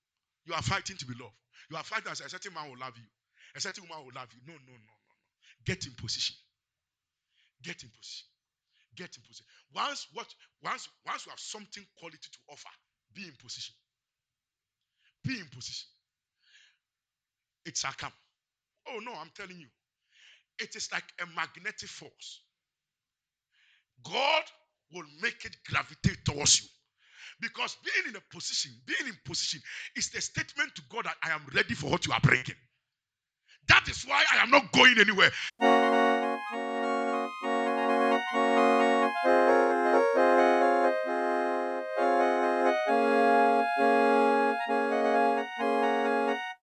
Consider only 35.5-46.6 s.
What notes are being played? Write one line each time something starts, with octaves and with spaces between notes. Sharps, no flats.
A#3 C#4 F#4 F#5 A#5
C6
F#5 A#5
G#5 C6
D#6
A#3 C#4 F#4 A#5 C#6
C#6 F6
F6
C6 D#6
A#3 C#4 F#4 A#5 C#6
G#5 C6
A#5
G#5 C6
G#5
F#5 A#5
C6
A#3 C#4 F#4 A#5 C#6
C6 D#6
A#5 C#6
G#5 C6
F5
C4 F4 G#4 C5 D#5
A#4 C#5
C5
D#5
A#4 C#5
C4 F4 G#4 C5 D#5
D#5 F#5
C#5 F5
C5 D#5
C4 F4 G#4
C4 F4 G#4 C#5 F5
D#5 F#5
C5 D#5
D#5 F#5
A#3 C#4 G#4 F5 G#5
A#3 C#4 G#4
A#5
A#3 C#4 G#4 F5 G#5
D#5 F#5
F#5
F5 G#5
F#5 A#5
A#3 C#4 G#4 G#5 C6
F#5 A#5
F5 G#5
F#5 A#5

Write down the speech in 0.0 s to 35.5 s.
you are fighting to be loved. You are fighting as a certain man will love you. A certain woman will love you. No, no, no, no, no. Get in position. Get in position. Get in position. Once what once once you have something quality to offer, Be in position. Be in position. It shall come. Oh no, I'm telling you. It is like a magnetic force. God will make it gravitate towards you. Because being in a position, being in position is the statement to God that I am ready for what you are bringing. That is why I am not going anywhere.